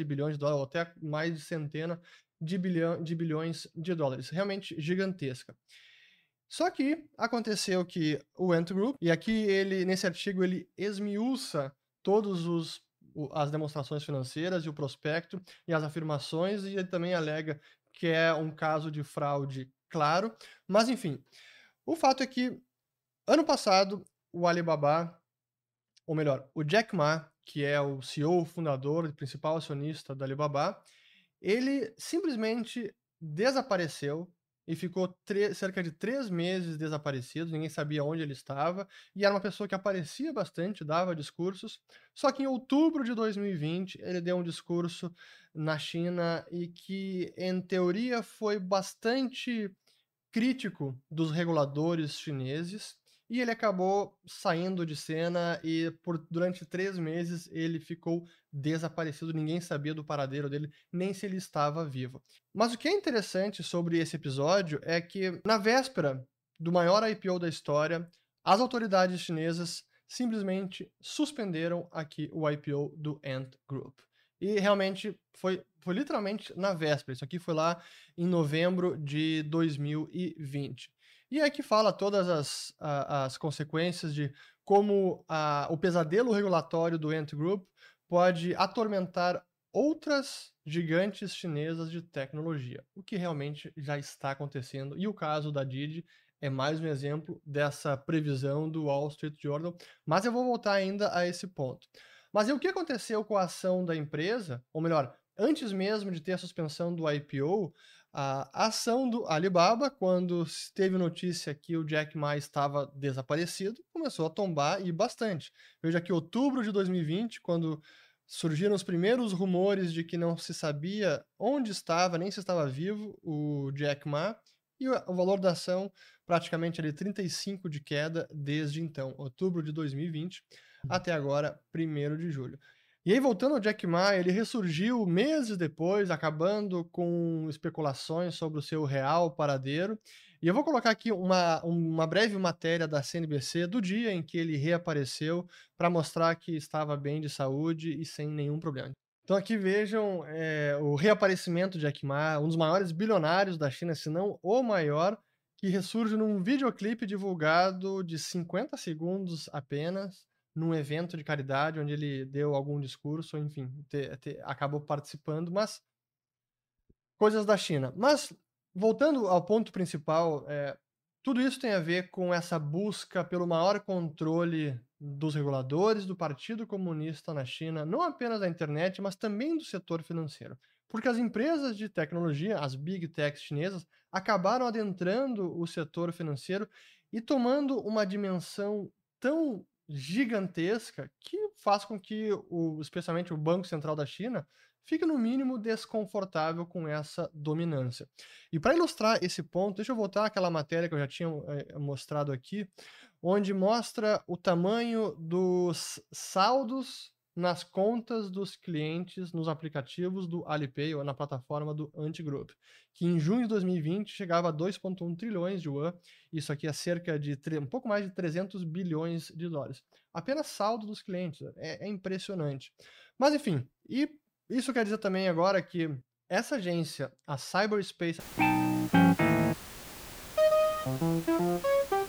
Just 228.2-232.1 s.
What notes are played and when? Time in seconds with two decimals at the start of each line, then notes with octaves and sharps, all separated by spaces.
228.38 B1 D#4 G5 A5
228.93 G2 F3 C#4 G5
229.19 D#2 A2 E3 D#4
230.37 D#5
230.51 D#5
230.86 C3
231.01 E3
231.27 E4
231.39 F3
231.64 C#5
231.92 G4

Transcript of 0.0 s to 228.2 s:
bilhões de dólares, ou até mais de centenas de, bilhão, de bilhões de dólares. Realmente gigantesca. Só que aconteceu que o Ant Group, e aqui ele nesse artigo ele esmiuça todos os as demonstrações financeiras e o prospecto e as afirmações e ele também alega que é um caso de fraude claro, mas enfim, o fato é que ano passado o Alibaba ou melhor, o Jack Ma, que é o CEO, fundador e principal acionista da Alibaba, ele simplesmente desapareceu e ficou cerca de três meses desaparecido, ninguém sabia onde ele estava, e era uma pessoa que aparecia bastante, dava discursos, só que em outubro de 2020 ele deu um discurso na China e que, em teoria, foi bastante crítico dos reguladores chineses, e ele acabou saindo de cena e por durante três meses ele ficou desaparecido, ninguém sabia do paradeiro dele, nem se ele estava vivo. Mas o que é interessante sobre esse episódio é que na véspera do maior IPO da história, as autoridades chinesas simplesmente suspenderam aqui o IPO do Ant Group. E realmente foi, foi literalmente na véspera. Isso aqui foi lá em novembro de 2020. E é que fala todas as, as consequências de como o pesadelo regulatório do Ant Group pode atormentar outras gigantes chinesas de tecnologia, o que realmente já está acontecendo. E o caso da Didi é mais um exemplo dessa previsão do Wall Street Journal, mas eu vou voltar ainda a esse ponto. Mas e o que aconteceu com a ação da empresa? Ou melhor, antes mesmo de ter a suspensão do IPO, a ação do Alibaba, quando teve notícia que o Jack Ma estava desaparecido, começou a tombar e bastante. Veja que outubro de 2020, quando surgiram os primeiros rumores de que não se sabia onde estava, nem se estava vivo o Jack Ma, e o valor da ação praticamente ali 35 de queda desde então, outubro de 2020 até agora, 1 de julho. E aí, voltando ao Jack Ma, ele ressurgiu meses depois, acabando com especulações sobre o seu real paradeiro. E eu vou colocar aqui uma, uma breve matéria da CNBC do dia em que ele reapareceu, para mostrar que estava bem de saúde e sem nenhum problema. Então aqui vejam é, o reaparecimento de Jack Ma, um dos maiores bilionários da China, se não o maior, que ressurge num videoclipe divulgado de 50 segundos apenas, num evento de caridade onde ele deu algum discurso, enfim, te, te, acabou participando, mas coisas da China. Mas voltando ao ponto principal, é, tudo isso tem a ver com essa busca pelo maior controle dos reguladores do Partido Comunista na China, não apenas da internet, mas também do setor financeiro. Porque as empresas de tecnologia, as big techs chinesas, acabaram adentrando o setor financeiro e tomando uma dimensão tão gigantesca que faz com que, o, especialmente o Banco Central da China, fique no mínimo desconfortável com essa dominância. E para ilustrar esse ponto, deixa eu voltar àquela matéria que eu já tinha é, mostrado aqui, onde mostra o tamanho dos saldos nas contas dos clientes nos aplicativos do Alipay ou na plataforma do Antigroup, que em junho de 2020 chegava a 2,1 trilhões de yuan, isso aqui é cerca de um pouco mais de 300 bilhões de dólares. Apenas saldo dos clientes, é, é impressionante. Mas enfim, e isso quer dizer também agora que essa agência, a Cyberspace